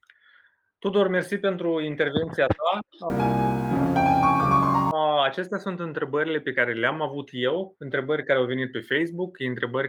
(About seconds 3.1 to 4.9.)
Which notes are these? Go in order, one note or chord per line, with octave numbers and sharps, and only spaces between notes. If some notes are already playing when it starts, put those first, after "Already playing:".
Already playing: C2 A#2 G3
G#5
F2 C#3 F3
G5
G#5
C#6
C#2 C#3 F#3 D6
C#6
C6
A#5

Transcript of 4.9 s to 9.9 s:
Acestea sunt întrebările pe care le-am avut eu, întrebări care au venit pe Facebook, întrebări